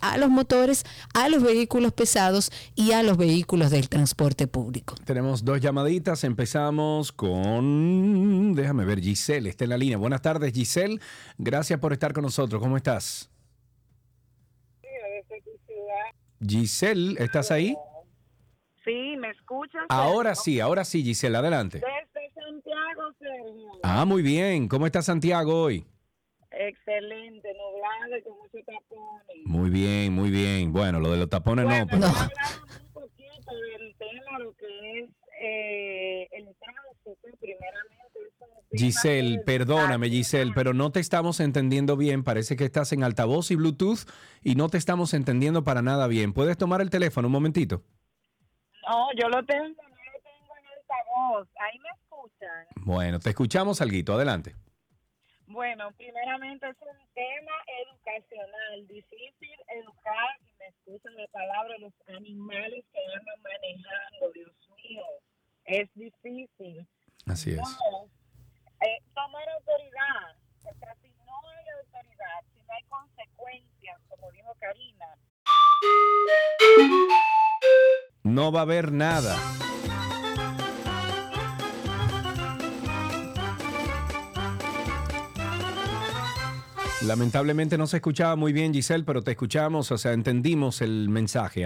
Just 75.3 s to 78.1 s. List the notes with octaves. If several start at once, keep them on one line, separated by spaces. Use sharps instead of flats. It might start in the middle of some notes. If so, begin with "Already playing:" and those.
D6
G#4
D#5
A4
C#4
F#4
A5
C5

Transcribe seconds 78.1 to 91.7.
No va a haber nada. Lamentablemente no se escuchaba muy bien, Giselle, pero te escuchamos, o sea, entendimos el mensaje.